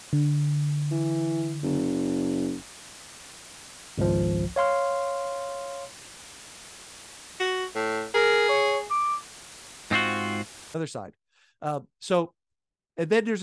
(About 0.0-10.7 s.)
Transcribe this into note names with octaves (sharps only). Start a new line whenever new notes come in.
D3
E3
F#1
G#1 C#2 F3
C#5 F5 C6 F6
F#4
A2
G#4 A#4
C#5
D6
G#2 C4 F4 F#4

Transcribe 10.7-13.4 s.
other side? Uh, so and then there's